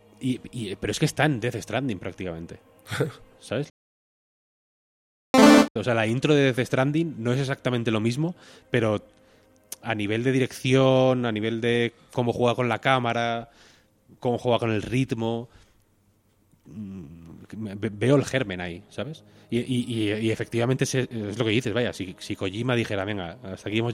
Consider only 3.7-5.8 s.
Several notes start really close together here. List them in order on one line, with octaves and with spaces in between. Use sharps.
C4 A3 D4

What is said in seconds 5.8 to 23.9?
O sea, la intro de Death Stranding no es exactamente lo mismo, pero a nivel de dirección, a nivel de cómo juega con la cámara, cómo juega con el ritmo, mm, veo el germen ahí, ¿sabes? Y, efectivamente es lo que dices, vaya, si, si Kojima dijera, venga, hasta aquí hemos